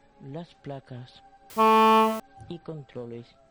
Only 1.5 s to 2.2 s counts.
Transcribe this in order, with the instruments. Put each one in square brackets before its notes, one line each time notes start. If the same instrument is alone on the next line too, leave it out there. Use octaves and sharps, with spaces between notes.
[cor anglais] A3